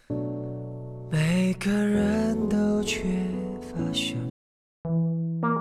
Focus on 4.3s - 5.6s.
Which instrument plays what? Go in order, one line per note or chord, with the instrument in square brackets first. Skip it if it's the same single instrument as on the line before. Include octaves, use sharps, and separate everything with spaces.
[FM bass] E3
[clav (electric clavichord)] A#3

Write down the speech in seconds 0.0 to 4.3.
每个人都缺乏什